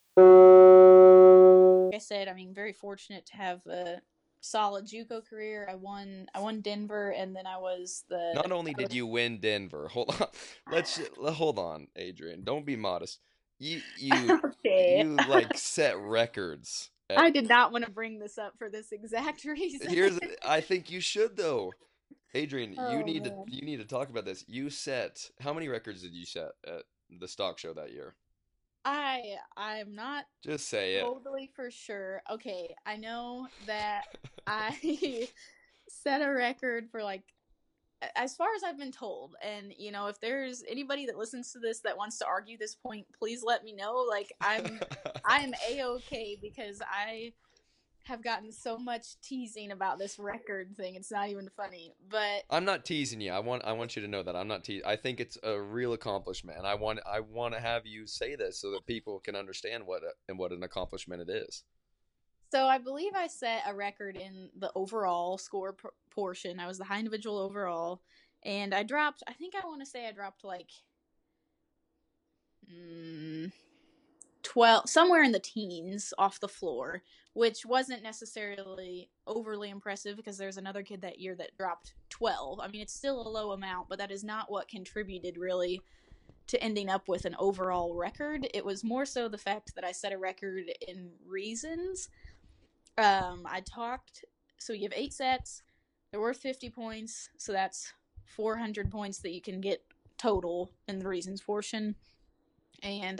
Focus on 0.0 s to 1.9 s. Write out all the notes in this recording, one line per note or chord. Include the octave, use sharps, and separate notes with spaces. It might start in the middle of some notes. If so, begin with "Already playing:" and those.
F#3